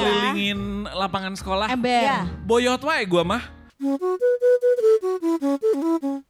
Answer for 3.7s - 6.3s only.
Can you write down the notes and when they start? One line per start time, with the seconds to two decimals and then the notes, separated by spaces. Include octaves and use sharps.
3.81 C#4
4.01 F#4
4.21 B4
4.41 B4
4.62 B4
4.77 B4
4.82 A4
5.02 F#4
5.22 E4
5.41 C#4
5.62 A4
5.74 C#4
5.82 E4
6.02 C#4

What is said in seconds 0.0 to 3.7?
Ngelilingin lapangan sekolah. Ember. Iya. Boyot wae gue mah.